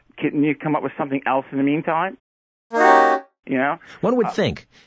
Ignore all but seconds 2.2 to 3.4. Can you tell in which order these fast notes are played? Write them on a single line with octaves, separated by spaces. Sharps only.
A#3 D#4 F#4 G4 C#4